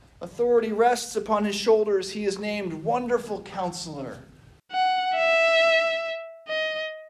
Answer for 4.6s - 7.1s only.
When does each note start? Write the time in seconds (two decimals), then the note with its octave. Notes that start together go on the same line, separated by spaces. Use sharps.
4.72 F#5
5.16 E5
6.48 D#5